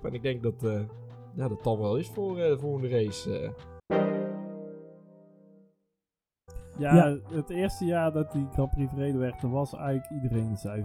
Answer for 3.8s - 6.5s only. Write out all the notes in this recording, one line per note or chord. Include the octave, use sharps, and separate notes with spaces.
E3 G3 D4 A#4 C5 D#5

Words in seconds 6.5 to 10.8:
Eh. Ja, Ja. het eerste jaar dat die Grand Prix verreden werd, toen was eigenlijk iedereen die zei